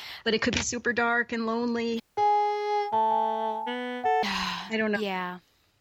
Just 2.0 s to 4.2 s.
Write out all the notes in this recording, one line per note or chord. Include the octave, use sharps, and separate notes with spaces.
G#4 G#5
A3 A5
G#5
B3
A4 F#5